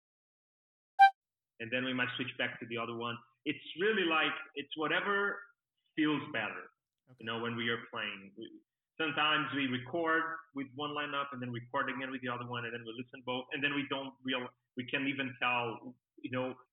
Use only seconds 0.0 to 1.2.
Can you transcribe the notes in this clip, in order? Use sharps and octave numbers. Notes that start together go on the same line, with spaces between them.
G5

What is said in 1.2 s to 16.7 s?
and then we might switch back to the other one. It's really like it's whatever feels better. Okay. You know, when we are playing. We, sometimes we record with one lineup and then record again with the other one, and then we listen both, and then we don't real we can't even tell you know